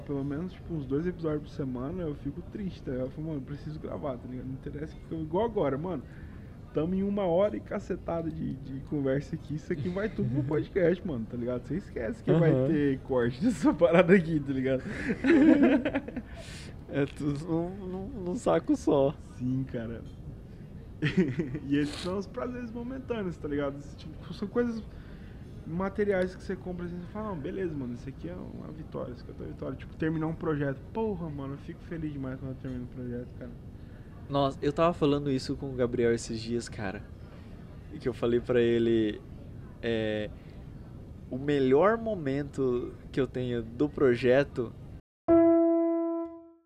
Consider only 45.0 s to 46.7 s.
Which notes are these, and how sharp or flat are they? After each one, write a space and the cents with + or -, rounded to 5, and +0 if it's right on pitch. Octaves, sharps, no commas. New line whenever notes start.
E4 +20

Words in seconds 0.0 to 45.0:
pelo menos, tipo, uns dois episódios por semana, eu fico triste, tá? Eu falo, mano, preciso gravar, tá ligado? Não interessa que eu, igual agora, mano. Tamo em uma hora e cacetada de, de conversa aqui. Isso aqui vai tudo no podcast, mano, tá ligado? Você esquece que vai Aham. ter corte dessa parada aqui, tá ligado? É tudo num, num, num saco só. Sim, cara. e esses são os prazeres momentâneos, tá ligado? Tipo, são coisas materiais que você compra assim, você fala, beleza, mano, isso aqui é uma vitória, isso aqui é outra vitória. Tipo, terminar um projeto. Porra, mano, eu fico feliz demais quando eu termino um projeto, cara. Nossa, eu tava falando isso com o Gabriel esses dias, cara. E que eu falei pra ele. É, o melhor momento que eu tenho do projeto